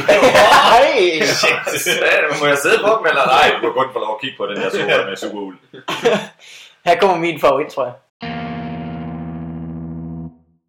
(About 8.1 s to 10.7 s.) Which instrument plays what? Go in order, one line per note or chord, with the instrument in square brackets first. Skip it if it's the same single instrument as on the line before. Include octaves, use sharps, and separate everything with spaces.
[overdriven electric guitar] E2 A#3